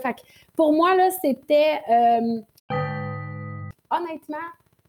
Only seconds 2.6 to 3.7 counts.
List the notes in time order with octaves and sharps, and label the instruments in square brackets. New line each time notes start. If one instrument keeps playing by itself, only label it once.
[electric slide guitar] G#2 G5 [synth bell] D3 D#6 B6